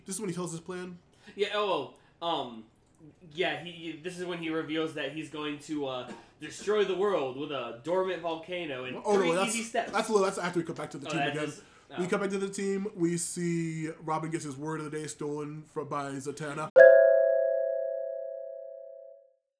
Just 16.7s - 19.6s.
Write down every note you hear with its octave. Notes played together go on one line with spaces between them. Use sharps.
C5 C#5 E5 G#6